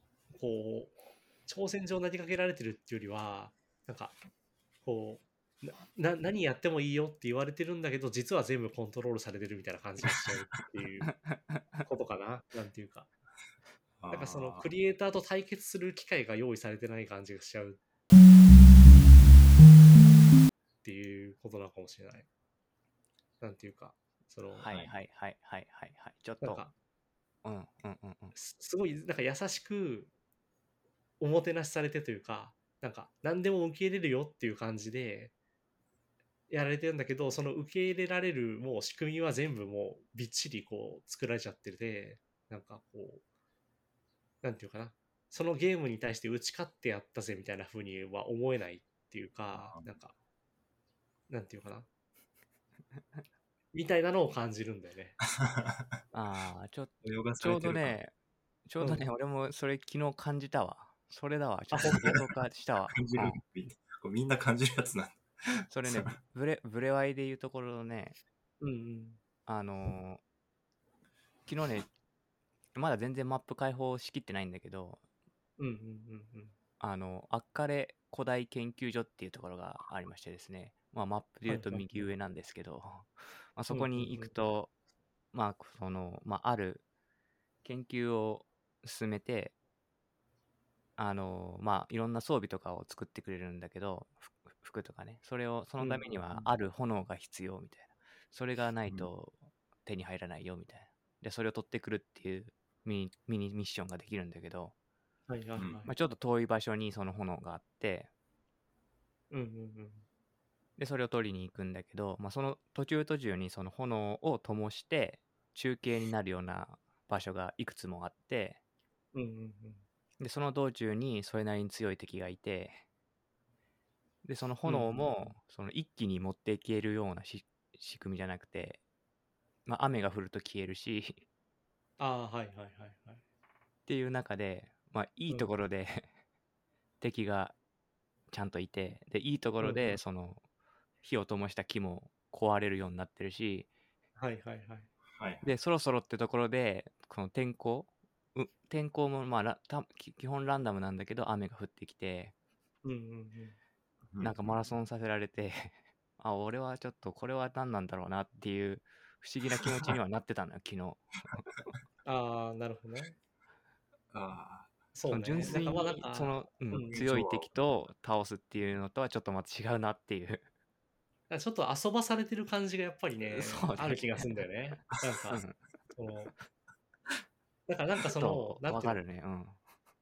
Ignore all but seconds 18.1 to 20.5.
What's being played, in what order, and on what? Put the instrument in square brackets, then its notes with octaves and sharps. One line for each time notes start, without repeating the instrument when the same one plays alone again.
[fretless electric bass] F#3
C2
C#2
C#2
D#3
A3
C4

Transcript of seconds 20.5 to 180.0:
っていうことなのかもしれない。なんていうか、その、はいはいはいはいはいはい。ちょっと、なんか、うんうんうんうん。すすごい、なんか優しく、おもてなしされてというか、なんか、何でも受け入れるよっていう感じで、やられてるんだけど、その受け入れられるもう仕組みは全部もうびっちりこう作られちゃってて、なんかこう、なんていうかな。そのゲームに対して打ち勝ってやったぜみたいな風には思えないっていうか、なんか、なんていうかな。みたいなのを感じるんだよね。ああ、ちょ泳がちょうどね、ちょうどね、う俺もそれ昨日感じたわ。それだわ。ちょっと言語化したわ。感じる、こうみんな感じるやつなんだ。うんそれね、ブレ、ブレワイでいうところのね、うんうん。あのー昨日ね、まだ全然マップ開放しきってないんだけど、うんうんうんうん。あの、アッカレ古代研究所っていうところがありましてですね、まあマップで言うと右上なんですけど、まあそこに行くと、まあその、まあある研究を進めて、あの、まあいろんな装備とかを作ってくれるんだけど、ふ服とかね、それを、そのためにはある炎が必要みたいな。それがないと手に入らないよみたいな。で、それを取ってくるっていうミニミニミッションができるんだけど、はいはいはい。うんまあ、ちょっと遠い場所にその炎があって、うんうんうん。で、それを取りに行くんだけど、まあ、その途中途中にその炎を灯して、中継になるような場所がいくつもあって、うんうんうん。で、その道中にそれなりに強い敵がいて、で、その炎うんも、その一気に持っていけるようなし仕組みじゃなくて、まあ、雨が降ると消えるし、ああ、はいはいはいはい。っていう中で、まあ、いいところで、敵がちゃんといて、で、いいところで、んその、火を灯した木も壊れるようになってるし、はいはいはい。はい。で、そろそろってところで、この天候、う天候も、まあラた、き基本ランダムなんだけど、雨が降ってきて、うんうんうん。なんかマラソンさせられて、あ、俺はちょっとこれは何なんだろうなっていう不思議な気持ちにはなってたのよ、昨日。ああ、なるほどね。あそうね。純粋にその、うんうん強い敵と倒すっていうのとはちょっとまた違うなっていう。ちょっと遊ばされてる感じがやっぱりね、 そうねある気がするんだよね。なんか、うんその、だからなんかそのなんていうの？わかるね。うん。